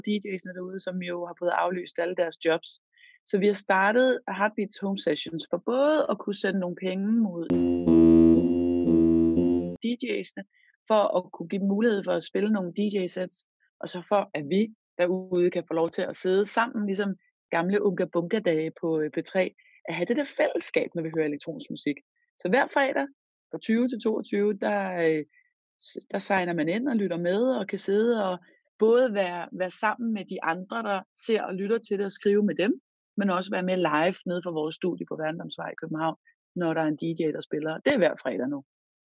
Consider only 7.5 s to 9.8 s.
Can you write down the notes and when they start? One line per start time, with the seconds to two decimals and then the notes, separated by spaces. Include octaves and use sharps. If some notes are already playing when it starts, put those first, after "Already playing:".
Already playing: F2
7.86 E2
8.36 F2
8.86 E2
9.36 F2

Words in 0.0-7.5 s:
DJ'erne derude, som jo har fået aflyst alle deres jobs. Så vi har startet Heartbeats Home Sessions for både at kunne sende nogle penge mod